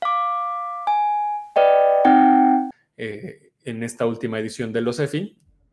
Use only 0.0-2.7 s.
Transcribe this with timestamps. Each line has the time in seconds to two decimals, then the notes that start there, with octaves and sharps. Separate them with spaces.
0.02 F5 D6
0.87 G#5
1.56 B4 D5 D#5 G5
2.05 C4 D#4 F#5 G5